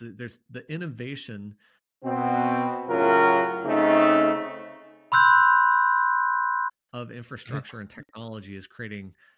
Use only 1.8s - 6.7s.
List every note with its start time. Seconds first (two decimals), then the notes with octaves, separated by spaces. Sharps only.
2.04 B2 C4
2.89 F#2 A2 C#3 F#3 F4 A#4
3.65 C#3 A3 C4 D#4
5.12 B5 C6 E6 F#6 G6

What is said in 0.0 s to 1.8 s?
There's the innovation